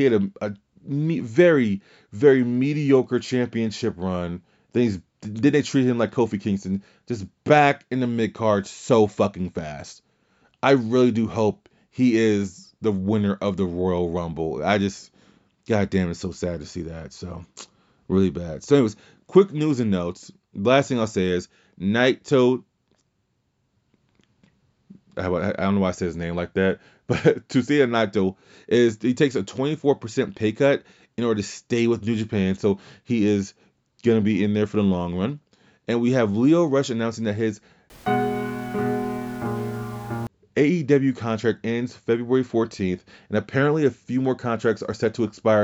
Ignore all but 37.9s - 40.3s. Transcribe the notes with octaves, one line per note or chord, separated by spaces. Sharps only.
B2 G#3 F#5
B2 G#3
A#2 G#3
A#2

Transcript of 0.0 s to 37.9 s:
He had a, a me, very, very mediocre championship run. Then he's then they treat him like Kofi Kingston, just back in the mid card so fucking fast. I really do hope he is the winner of the Royal Rumble. I just, god damn, it's so sad to see that. So, really bad. So, anyways, quick news and notes. last thing I'll say is Naito. I don't know why I say his name like that, but Tetsuya Naito is he takes a 24% pay cut in order to stay with New Japan. So he is to be in there for the long run. And we have Lio Rush announcing that his